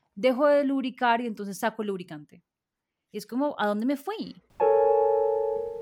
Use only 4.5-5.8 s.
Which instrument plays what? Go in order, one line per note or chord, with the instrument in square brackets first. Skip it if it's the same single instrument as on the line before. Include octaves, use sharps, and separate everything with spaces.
[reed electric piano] A4 A#4 C#5 G#5 A5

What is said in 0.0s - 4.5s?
dejo de lubricar y entonces saco el lubricante. Y es como, ¿a dónde me fui?